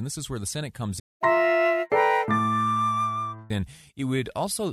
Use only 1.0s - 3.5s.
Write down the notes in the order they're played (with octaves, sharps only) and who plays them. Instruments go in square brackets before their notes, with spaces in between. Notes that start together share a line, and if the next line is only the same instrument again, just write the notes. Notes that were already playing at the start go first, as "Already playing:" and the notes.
[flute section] F4 E5 [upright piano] A#5 C6 A#6
[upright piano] A4 D5 C7 [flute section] B4 G5 A#5
[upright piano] A2 A6 [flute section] D6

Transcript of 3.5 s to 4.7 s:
in, it would also